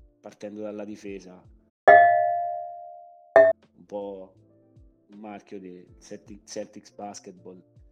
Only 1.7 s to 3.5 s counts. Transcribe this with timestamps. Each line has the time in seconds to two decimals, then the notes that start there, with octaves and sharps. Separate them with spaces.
1.88 D#5 F5
3.36 E5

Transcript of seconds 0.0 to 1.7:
partendo dalla difesa